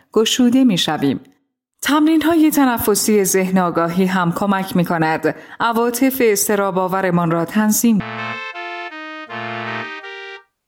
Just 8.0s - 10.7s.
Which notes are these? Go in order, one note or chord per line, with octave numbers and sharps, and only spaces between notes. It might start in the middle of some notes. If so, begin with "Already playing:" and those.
Already playing: A#2 A3
A4 C5
F4 A4
D#4
A#2 A3 F4
D#4 G4
G4 A#4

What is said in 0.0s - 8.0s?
گشوده می شویم. تمرین های تنفسی ذهن آگاهی هم کمک می کند عواطف استراباورمان را تنظیم